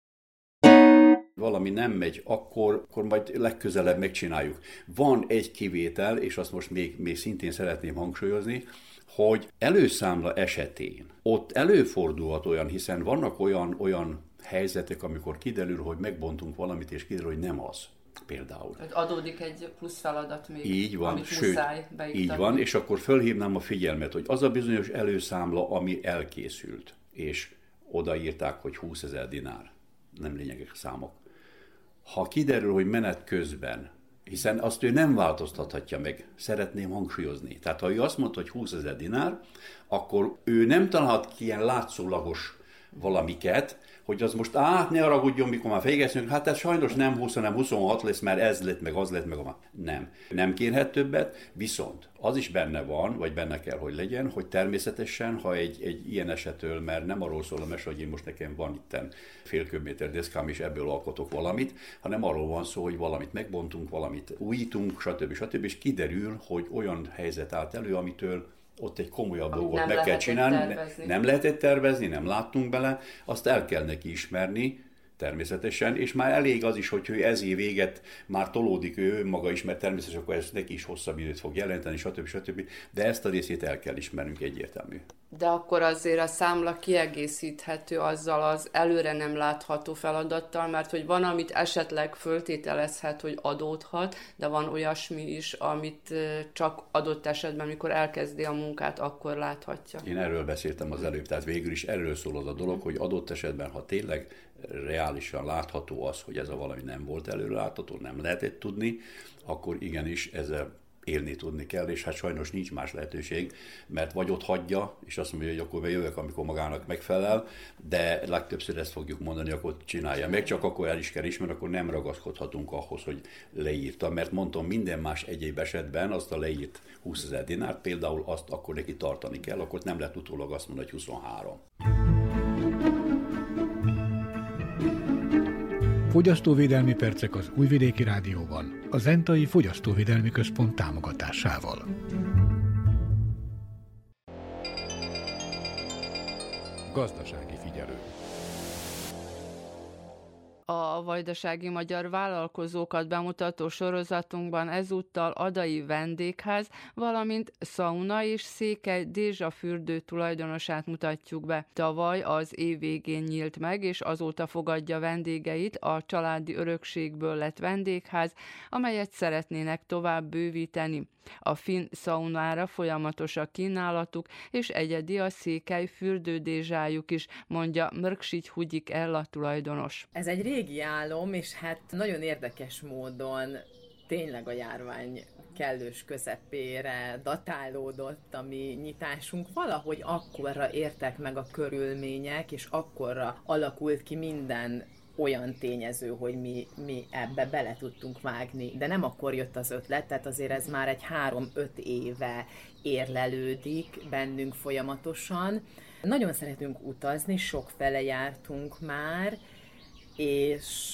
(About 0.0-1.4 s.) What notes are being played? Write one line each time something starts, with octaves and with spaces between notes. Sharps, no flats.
B3 D#4 C#5 F#5